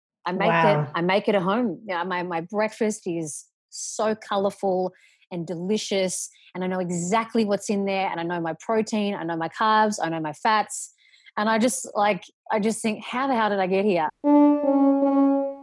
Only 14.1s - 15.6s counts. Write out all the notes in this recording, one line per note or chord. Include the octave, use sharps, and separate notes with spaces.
D4
C#4
C#4